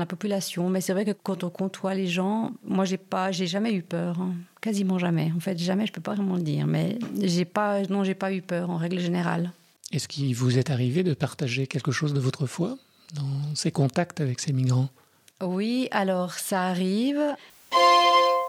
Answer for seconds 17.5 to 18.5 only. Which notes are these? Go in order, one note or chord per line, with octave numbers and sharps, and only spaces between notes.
F4 C5 C6